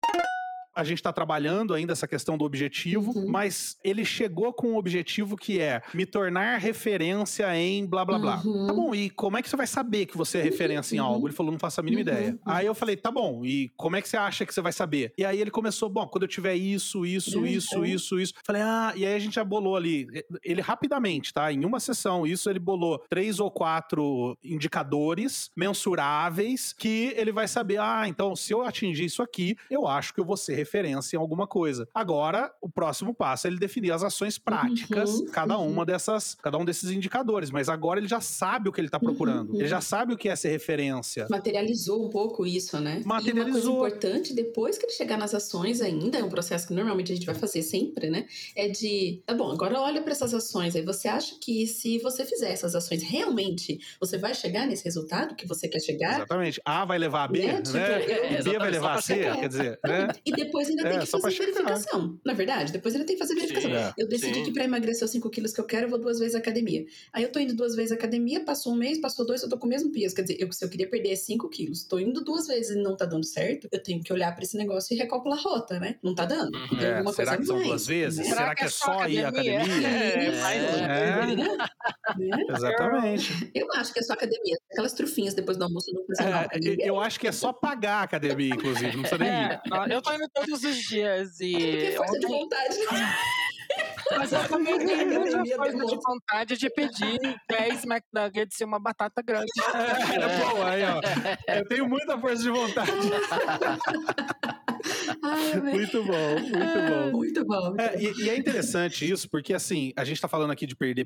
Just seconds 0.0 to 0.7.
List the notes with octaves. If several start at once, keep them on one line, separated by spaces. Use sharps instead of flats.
A#5
G#4
F4
F5
F#5